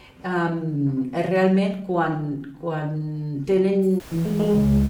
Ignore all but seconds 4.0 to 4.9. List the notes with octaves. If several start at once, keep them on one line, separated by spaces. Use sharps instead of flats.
E3
G#3
G#3
C#2